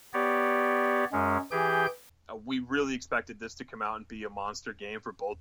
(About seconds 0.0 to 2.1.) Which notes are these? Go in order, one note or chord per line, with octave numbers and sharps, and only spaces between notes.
B3 G4 C#5 D5
F#2 G#3 C#4
E3 G4 G#4 G5 G6